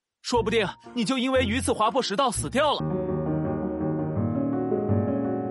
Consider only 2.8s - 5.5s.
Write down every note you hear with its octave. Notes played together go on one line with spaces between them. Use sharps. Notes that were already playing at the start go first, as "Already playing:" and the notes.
Already playing: D#2
F#3
D#2
D#3
D#2
F#3
D#2
D#3
A#2
C#4
F#4
G#3
A#2
C#4
F#4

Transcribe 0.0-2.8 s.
说不定你就因为鱼刺划破食道死掉了。